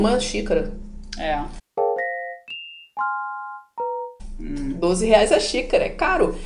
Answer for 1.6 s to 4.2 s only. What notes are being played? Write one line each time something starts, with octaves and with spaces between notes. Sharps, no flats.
G#4 A#4 C#5 F5 G5 A5
C5 F5 A#6 B6
E7 F7
G#5 C6 F6
B4 A#5